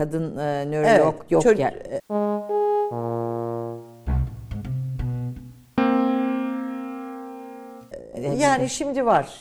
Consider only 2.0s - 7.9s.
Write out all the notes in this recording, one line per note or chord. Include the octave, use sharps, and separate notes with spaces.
G#3
G#4
A#2
C2
A1
G#2
C3
B2
C#4
A#3 C4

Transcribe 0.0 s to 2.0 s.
kadın e, nörolog evet. yok Çocuk, yani.